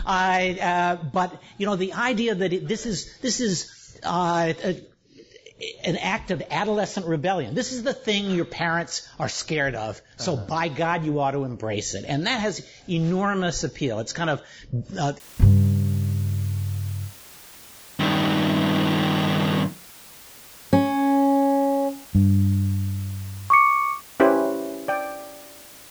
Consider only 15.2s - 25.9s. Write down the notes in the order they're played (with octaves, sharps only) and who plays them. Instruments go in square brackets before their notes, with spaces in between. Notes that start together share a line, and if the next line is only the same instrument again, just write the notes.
[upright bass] G2 C#3
[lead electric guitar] G2 D#3
[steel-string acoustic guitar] C#4
[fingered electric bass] G2
[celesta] C#6 D6 C#7
[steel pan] C#4 E4 G4 B4 C5
D5 G5